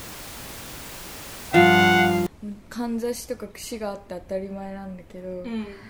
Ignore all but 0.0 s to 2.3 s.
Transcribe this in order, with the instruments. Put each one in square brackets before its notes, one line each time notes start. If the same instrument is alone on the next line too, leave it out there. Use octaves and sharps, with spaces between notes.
[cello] G2 F5 [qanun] F3 [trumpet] F#5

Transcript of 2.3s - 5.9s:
かん。ざしとか櫛があって当たり前なんだけどうん。